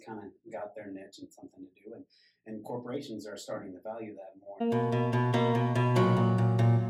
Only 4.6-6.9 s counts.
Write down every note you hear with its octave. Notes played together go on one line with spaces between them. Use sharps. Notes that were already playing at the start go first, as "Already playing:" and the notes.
Already playing: A#3
B2
B2
B2
B2 A#3
B2
B2
A#2 F#3
A#2
A#2
A#2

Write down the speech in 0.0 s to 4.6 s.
kind of got their niche and something to do, and and corporations are starting to value that more